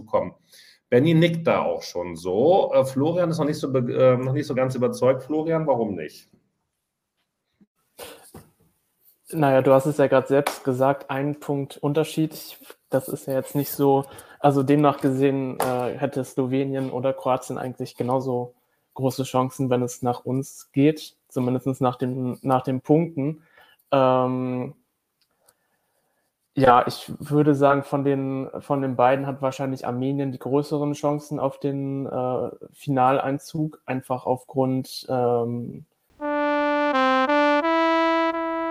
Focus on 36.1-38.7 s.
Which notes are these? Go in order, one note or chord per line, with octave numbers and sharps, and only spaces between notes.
D4
C4
D4
E4
E4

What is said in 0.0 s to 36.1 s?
kommen. Benny nickt da auch schon so. Äh, Florian ist noch nicht so, äh, noch nicht so ganz überzeugt. Florian, warum nicht? Naja, du hast es ja gerade selbst gesagt, ein Punkt Unterschied. Das ist ja jetzt nicht so, also demnach gesehen äh, hätte Slowenien oder Kroatien eigentlich genauso große Chancen, wenn es nach uns geht, zumindest nach, den, nach den Punkten. Ähm, ja, ich würde sagen, von den, von den beiden hat wahrscheinlich Armenien die größeren Chancen auf den äh, Finaleinzug, einfach aufgrund ähm,